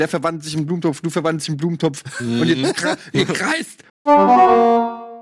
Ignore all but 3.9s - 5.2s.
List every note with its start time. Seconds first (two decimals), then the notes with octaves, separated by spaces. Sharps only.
4.07 D4
4.17 G3
4.26 B3
4.36 F#4
4.45 A#3